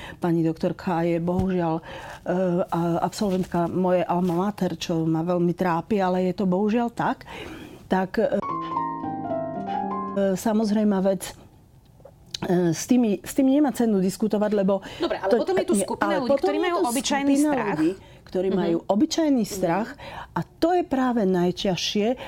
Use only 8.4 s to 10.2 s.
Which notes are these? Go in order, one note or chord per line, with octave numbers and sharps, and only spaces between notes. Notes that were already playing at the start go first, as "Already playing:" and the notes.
C#6
E3 C6
C6
E3 A#5
G#1 G5
F5
G#1 E5
G3 F5
G5
G#5
G3
C6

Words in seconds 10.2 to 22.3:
samozrejme vec, s, tými, s tým nemá cenu diskutovať, lebo... Dobre, ale to, potom je tu skupina ľudí, ktorí majú obyčajný strach. Ľudí, ktorí uh-huh. majú obyčajný strach a to je práve najťažšie,